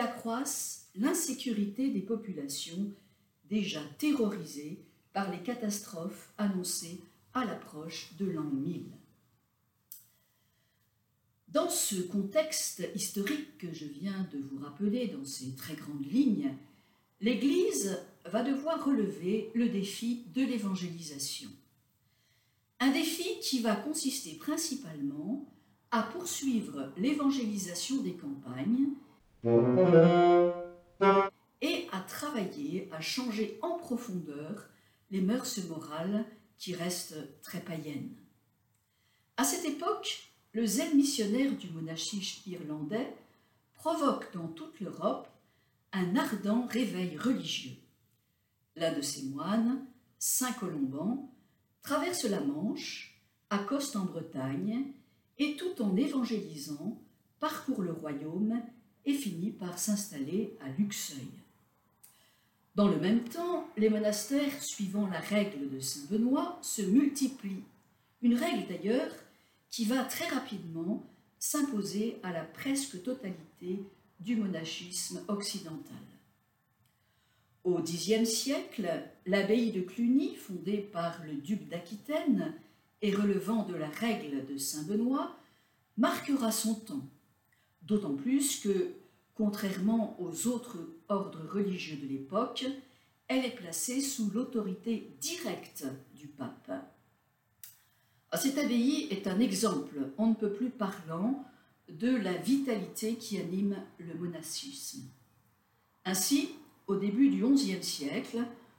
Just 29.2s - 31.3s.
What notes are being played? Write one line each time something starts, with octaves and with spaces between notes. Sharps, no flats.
A#2
C3
B2
F#3
F3
E3
F3
G3
G3